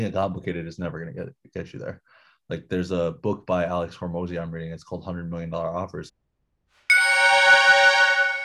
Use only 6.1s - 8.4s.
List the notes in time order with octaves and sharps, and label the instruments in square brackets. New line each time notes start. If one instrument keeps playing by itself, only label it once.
[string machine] C#5 G5 A#5 [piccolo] F#6 [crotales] C#7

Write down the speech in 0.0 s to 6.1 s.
it complicated is never going to get you there. Like there's a book by Alex Hormozi I'm reading. It's called Hundred Million Dollar Offers,